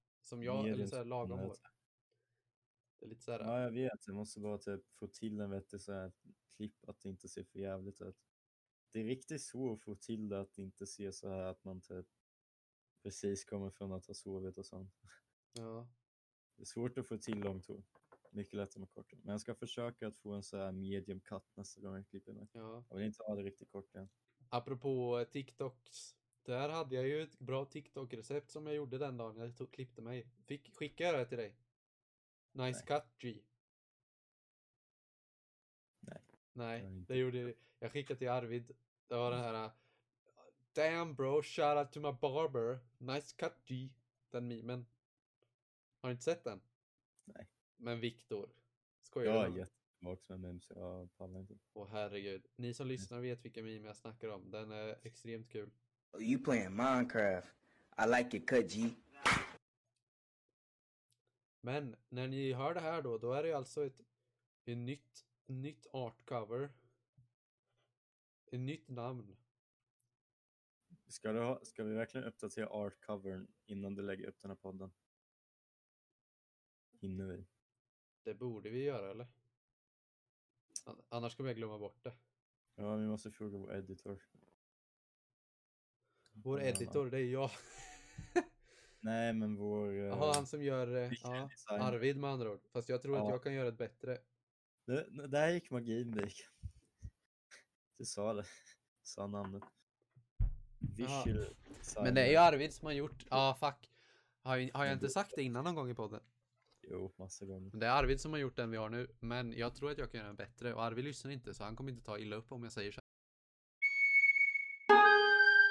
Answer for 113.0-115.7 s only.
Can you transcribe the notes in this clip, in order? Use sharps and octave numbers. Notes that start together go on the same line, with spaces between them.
C#7
G#4 D#6
G6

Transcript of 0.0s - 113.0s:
som jag, eller så här lagom hår. Det är lite så här. Ja, jag vet. Jag måste bara typ få till en vettig så här klipp att det inte ser för jävligt ut. Det är riktigt svårt att få till det att inte ser så här att man typ precis kommer från att ha sovit och sånt. Ja. Det är svårt att få till långt hår. Mycket lättare med kort. Men jag ska försöka att få en så här medium cut nästa gång jag klipper mig. ja. Jag vill inte ha det riktigt kort än. Apropå TikToks. Där hade jag ju ett bra TikTok-recept som jag gjorde den dagen jag tog, klippte mig. Fick, skickade jag det till dig? Nice cut G. Nej, Nej, det gjorde jag. Jag skickade till Arvid. Det var den här. uh, Damn bro, shout out to my barber. Nice cut G. Den memen. Har du inte sett den? Nej. Men Viktor. Skojar Jag du är jättetillbaks med memes, jag pallar inte. Åh herregud. Ni som lyssnar vet vilka meme jag snackar om. Den är extremt kul. You playing Minecraft. I like your cut, G. Men när ni hör det här då, då är det alltså ett, ett nytt, nytt artcover. Ett nytt namn. Ska, du ha, ska vi verkligen uppdatera artcovern innan du lägger upp den här podden? Hinner vi? Det borde vi göra eller? An- Annars kommer jag glömma bort det. Ja, vi måste fråga vår editor. Vår Ja. editor, det är jag. Nej, men vår... eh, Jaha, han som gör eh, ja. Arvid med andra ord. Fast jag tror att Ja. jag kan göra ett bättre. Det, där gick magin, Dik. Du sa det. Sa namnet. Visual design. Men det är ju Arvid som har gjort, ja fuck. Har jag, har jag inte sagt det innan någon gång i podden? Jo, massa gånger. Men Det är Arvid som har gjort den vi har nu. Men jag tror att jag kan göra den bättre. Och Arvid lyssnar inte så han kommer inte ta illa upp om jag säger så